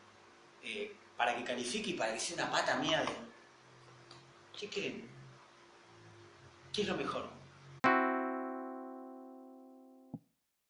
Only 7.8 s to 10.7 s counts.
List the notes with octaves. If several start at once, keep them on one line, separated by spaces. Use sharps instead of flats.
C4 E4 F#4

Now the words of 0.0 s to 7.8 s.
eh, para que califique y para que sea una pata mía de. ¿Qué creen? ¿Qué es lo mejor?